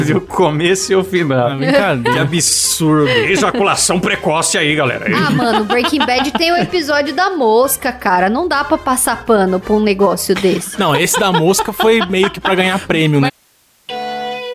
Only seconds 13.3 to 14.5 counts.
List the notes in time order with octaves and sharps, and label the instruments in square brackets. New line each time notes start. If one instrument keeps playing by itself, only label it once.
[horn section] D3 A3 F#5 [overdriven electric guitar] B4